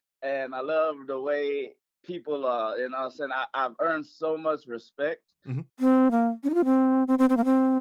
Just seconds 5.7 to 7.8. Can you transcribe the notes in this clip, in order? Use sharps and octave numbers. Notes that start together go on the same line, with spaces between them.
C4
A#3
C#4
D#4
F4
C4
C4
C4
C4
A#3
C4